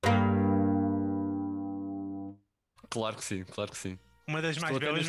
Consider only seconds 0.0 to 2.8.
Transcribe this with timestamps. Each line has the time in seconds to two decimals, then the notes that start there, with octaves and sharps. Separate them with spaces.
0.03 G2 A#3